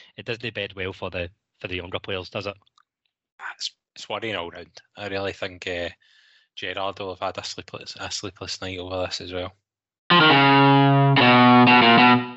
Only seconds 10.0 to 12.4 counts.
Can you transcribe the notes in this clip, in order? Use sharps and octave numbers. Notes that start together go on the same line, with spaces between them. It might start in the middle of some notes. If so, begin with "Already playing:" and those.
F3
D#3
C#3
C#3
B2
B2
A#2
B2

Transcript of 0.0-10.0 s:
it doesn't bed well for the for the younger players, does it? It's, it's worrying all round. I really think uh, Gerrard will have had a sleepless a sleepless night over this as well.